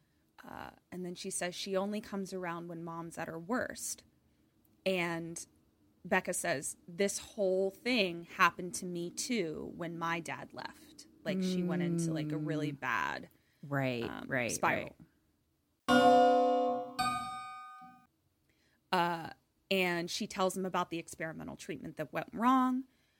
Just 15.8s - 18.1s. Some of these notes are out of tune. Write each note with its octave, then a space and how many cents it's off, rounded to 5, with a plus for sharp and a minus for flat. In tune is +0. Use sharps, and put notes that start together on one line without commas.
B3 +45 D4 -45 F4 +40
F#5 +45 D#6 -20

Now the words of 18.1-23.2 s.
right. Uh, and she tells him about the experimental treatment that went wrong.